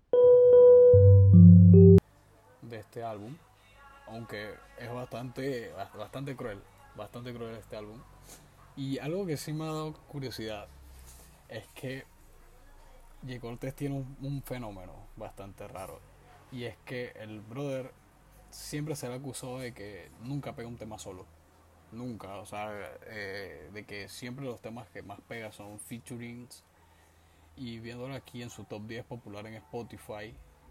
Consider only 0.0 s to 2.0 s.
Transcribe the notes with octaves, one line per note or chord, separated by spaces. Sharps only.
B4
B4
G2
F3
G4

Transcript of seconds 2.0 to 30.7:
de este álbum. Aunque es bastante, bastante cruel. Bastante cruel este álbum. Y algo que sí me ha dado curiosidad es que J. Cortés tiene un, un, fenómeno bastante raro. Y es que el brother siempre se le acusó de que nunca pega un tema solo. Nunca. O sea, eh, de que siempre los temas que más pega son featurings. Y viéndolo aquí en su top 10 popular en Spotify,